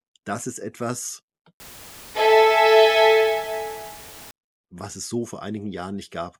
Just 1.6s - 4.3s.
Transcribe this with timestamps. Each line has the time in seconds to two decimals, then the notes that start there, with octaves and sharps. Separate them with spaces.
2.17 A4 E5 G#5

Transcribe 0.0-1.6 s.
Das ist etwas,